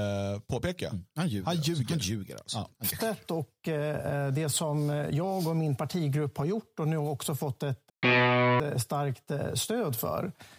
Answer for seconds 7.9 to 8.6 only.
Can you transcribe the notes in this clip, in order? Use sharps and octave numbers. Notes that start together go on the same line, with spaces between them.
B2